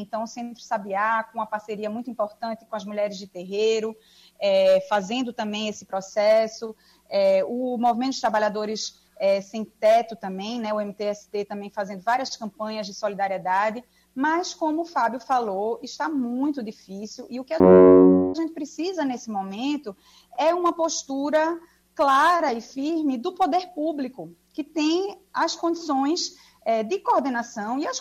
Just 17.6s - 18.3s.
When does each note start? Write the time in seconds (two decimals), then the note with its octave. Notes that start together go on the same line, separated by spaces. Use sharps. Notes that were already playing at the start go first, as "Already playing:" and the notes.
Already playing: F#2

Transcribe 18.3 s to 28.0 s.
gente precisa nesse momento é uma postura clara e firme do poder público, que tem as condições é, de coordenação e as